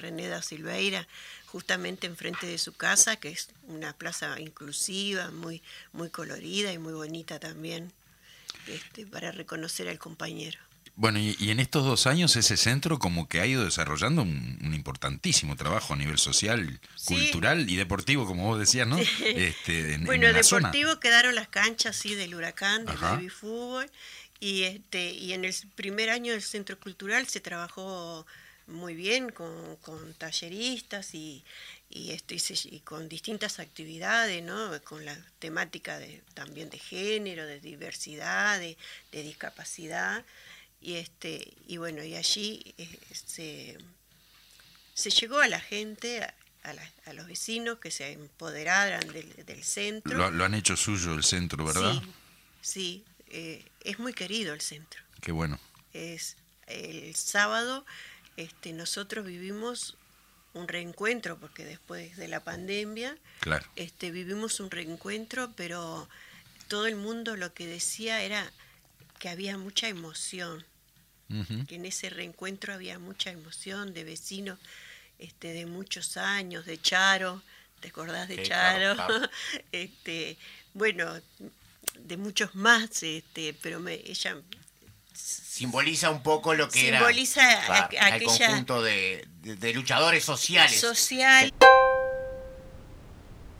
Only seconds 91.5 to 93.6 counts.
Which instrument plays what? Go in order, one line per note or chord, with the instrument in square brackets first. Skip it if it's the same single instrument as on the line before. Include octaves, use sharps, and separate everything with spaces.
[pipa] C5 G5